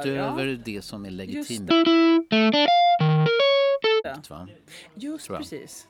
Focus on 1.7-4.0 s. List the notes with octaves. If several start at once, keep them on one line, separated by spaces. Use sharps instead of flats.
E4
E4
A3
D4
F5
D#3
A#4
C#5
A4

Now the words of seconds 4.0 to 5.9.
Just, va? Just precis.